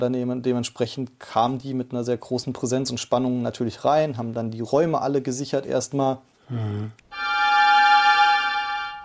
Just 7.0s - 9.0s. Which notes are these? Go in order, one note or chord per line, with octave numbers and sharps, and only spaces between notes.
G#5 D6 F6 G6 A6